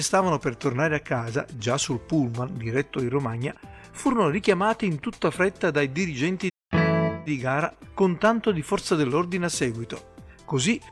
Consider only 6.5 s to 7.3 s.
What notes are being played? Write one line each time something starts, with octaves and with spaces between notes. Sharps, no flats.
F#2 E3 A3 E4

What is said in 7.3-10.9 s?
di gara con tanto di forza dell'ordine a seguito. Così